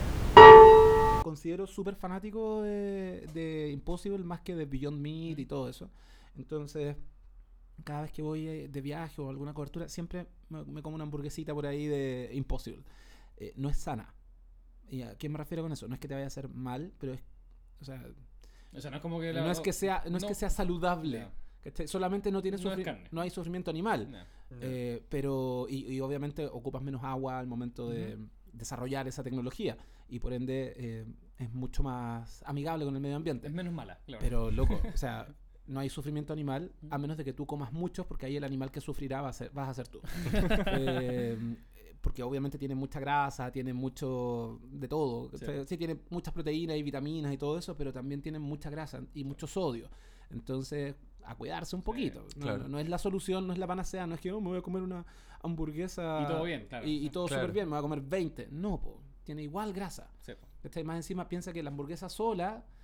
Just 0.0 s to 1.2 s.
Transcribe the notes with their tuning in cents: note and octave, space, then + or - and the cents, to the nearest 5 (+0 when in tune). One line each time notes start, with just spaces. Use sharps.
A4 +0 A#5 +30 D6 -25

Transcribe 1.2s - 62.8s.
considero súper fanático de, de Impossible más que de Beyond Meat y todo eso. Entonces, cada vez que voy eh, de viaje o alguna cobertura, siempre me, me como una hamburguesita por ahí de Impossible. Eh, no es sana. ¿Y a qué me refiero con eso? No es que te vaya a hacer mal, pero es. O sea, O sea, no es como que la- no es que sea, no es que sea saludable. Solamente no tiene No no hay sufrimiento animal. Eh, pero, y, y obviamente ocupas menos agua al momento de desarrollar esa tecnología. Y por ende eh, es mucho más amigable con el medio ambiente. Es menos mala, claro. Pero, loco, o sea, no hay sufrimiento animal a menos de que tú comas muchos, porque ahí el animal que sufrirá va a ser, vas a ser tú. Eh, porque obviamente tiene mucha grasa, tiene mucho de todo. Sí. Tiene muchas proteínas y vitaminas y todo eso, pero también tiene mucha grasa y mucho sodio. Entonces, a cuidarse un poquito. No, claro. no, no es la solución, no es la panacea, no es que oh, me voy a comer una hamburguesa Y todo bien, claro. y, y todo Claro. súper bien, me voy a comer 20. No, po, tiene igual grasa. Sí, po. ¿Cachai? Más encima piensa que la hamburguesa sola